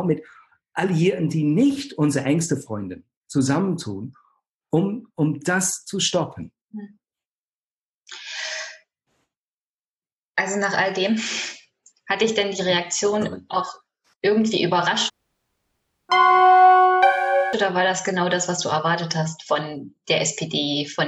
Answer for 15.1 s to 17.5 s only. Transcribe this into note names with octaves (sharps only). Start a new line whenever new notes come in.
F#4 F#5 C6
C#5 G5